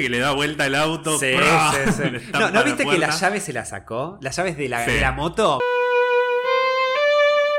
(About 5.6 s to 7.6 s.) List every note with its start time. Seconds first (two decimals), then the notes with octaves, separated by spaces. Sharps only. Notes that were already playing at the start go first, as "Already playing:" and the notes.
Already playing: B4
6.45 C5
6.95 D5